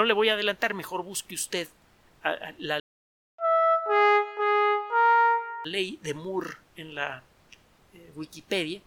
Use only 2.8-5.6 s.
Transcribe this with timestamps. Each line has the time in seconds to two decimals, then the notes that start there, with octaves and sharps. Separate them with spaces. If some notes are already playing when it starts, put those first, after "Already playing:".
3.41 E5
3.89 G#4
4.39 G#4
4.92 A#4